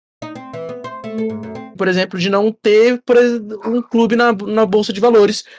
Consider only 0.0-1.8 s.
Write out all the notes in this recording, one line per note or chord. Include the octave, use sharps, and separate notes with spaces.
D#4
C4
E3
B3
C5
A3
A4
G#2
F#2
C4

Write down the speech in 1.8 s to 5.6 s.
por exemplo, de não ter um clube na, na Bolsa de Valores,